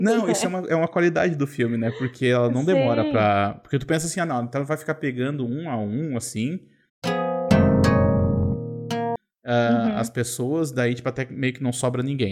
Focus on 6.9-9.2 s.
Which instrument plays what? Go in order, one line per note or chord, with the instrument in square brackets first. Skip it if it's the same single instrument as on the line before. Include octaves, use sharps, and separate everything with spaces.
[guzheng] F3 B3 G#4
[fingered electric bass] F1 F#2 G#3 [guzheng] C3 D#3 A3
[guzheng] A#2 C#5 D#5
A#3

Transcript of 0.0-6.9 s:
Não, né? isso é uma, é uma qualidade do filme, né? Porque ela não Sim. demora pra. Porque tu pensa assim, ah, não, então ela vai ficar pegando um a um, assim,